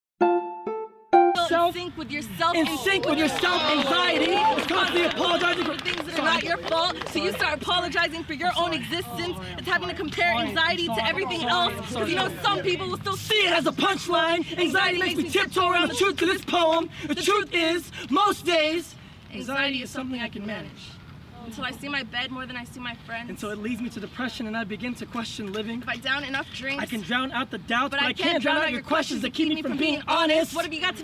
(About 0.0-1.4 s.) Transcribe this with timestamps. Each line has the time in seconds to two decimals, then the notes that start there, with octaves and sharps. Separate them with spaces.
0.21 F4 A5
0.67 A4
1.13 F4 G5